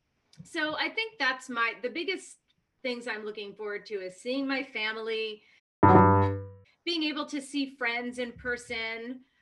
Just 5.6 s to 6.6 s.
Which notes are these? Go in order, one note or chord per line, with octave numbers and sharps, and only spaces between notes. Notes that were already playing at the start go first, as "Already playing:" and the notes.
G2
F#3
G2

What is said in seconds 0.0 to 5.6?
so i think that's my the biggest things I'm looking forward to is seeing my family,